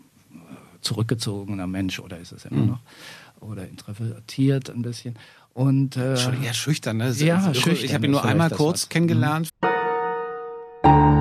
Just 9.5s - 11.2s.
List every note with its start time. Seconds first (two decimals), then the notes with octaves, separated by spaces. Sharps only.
9.63 A#4 F#5 D#6 A6
10.84 D2 G5 A#5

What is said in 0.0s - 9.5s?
zurückgezogener Mensch oder ist es immer mhm. noch oder introvertiert ein bisschen. Und, äh, eher schüchtern, ne? Ja, also, schüchtern. Ich habe ihn nur einmal kurz kennengelernt, mhm.